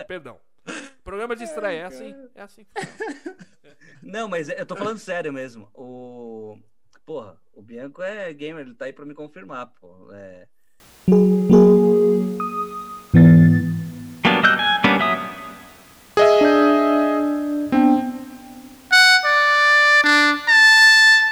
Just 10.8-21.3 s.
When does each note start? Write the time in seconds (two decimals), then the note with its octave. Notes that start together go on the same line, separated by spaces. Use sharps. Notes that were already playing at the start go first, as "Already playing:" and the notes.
11.08 F#3 G#4
11.50 F#3 A#3 G#4
12.40 D#6
13.14 G#2 E3 B3 A6
14.25 F#3 G3 A#3 B3 D4
14.43 G3 D#5 E6 F#6 G6
14.59 G#5
14.84 G3 A#3 B3 C#4 D4
14.99 F#3 E5 D#6
16.17 G#4 D#5 E5
16.41 D4 D5 G6
17.72 B3 C4 D4 G5
18.92 F#5
19.25 D5
20.04 D4
20.49 A5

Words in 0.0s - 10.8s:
Perdão. Programa de estreia é assim. É assim que funciona. Não, mas eu tô falando sério mesmo. O. Porra, o Bianco é gamer, ele tá aí pra me confirmar, pô. É...